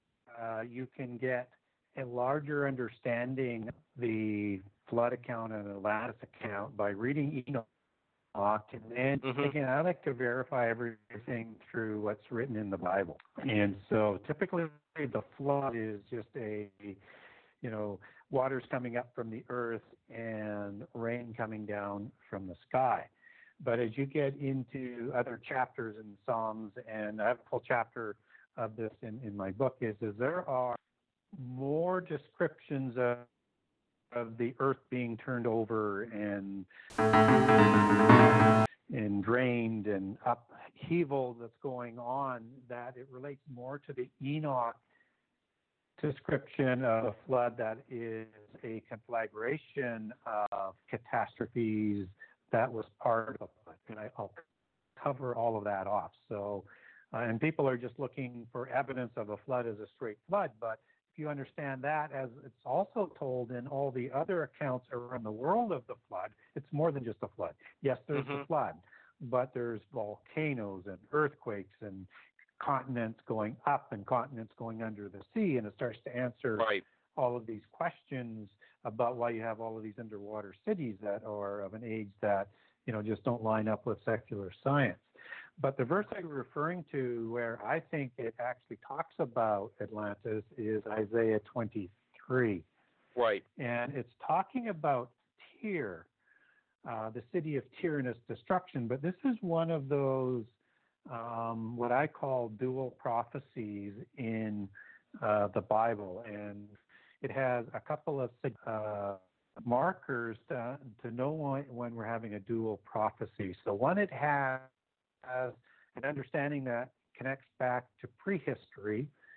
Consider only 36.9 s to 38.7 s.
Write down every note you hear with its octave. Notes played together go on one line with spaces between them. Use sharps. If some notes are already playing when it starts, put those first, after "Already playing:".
A2
A2
A2 C3
A2
G#2
G#2
G#2
A2
G#2 B2
A2
A2
A2